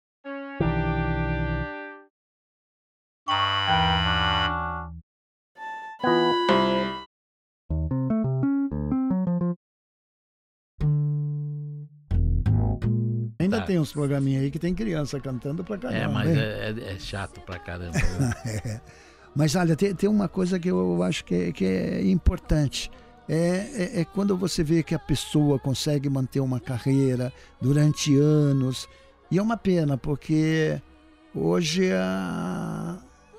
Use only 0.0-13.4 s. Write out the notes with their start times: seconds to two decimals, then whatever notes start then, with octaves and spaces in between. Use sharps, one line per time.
0.25 C#4
0.60 B1 D#3 E3 D4 G4
3.28 G2 D#5 G5 A#5 B5 C#6
3.68 D#2 E3 A#4 B4 G5
4.04 C#4 D4 F#4
5.58 A5
6.04 E3 B3 F4 B5 F#6 G#6
6.49 C2 C5
7.70 D#2
7.91 C3
8.10 A3
8.24 C3
8.43 C#4
8.72 D2
8.92 C4
9.10 F#3
9.27 F3
9.41 F3
10.81 D3
12.11 E1 D#2
12.46 G#1 D#2
12.82 A#2 G#3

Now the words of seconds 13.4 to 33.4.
ainda tem uns programinhas aí que tem criança cantando pra caramba. É, mas é, é, é, chato pra caramba. é. Mas olha, tem, tem uma coisa que eu acho que é, que é importante é, é, é, quando você vê que a pessoa consegue manter uma carreira durante anos. E é uma pena, porque hoje a.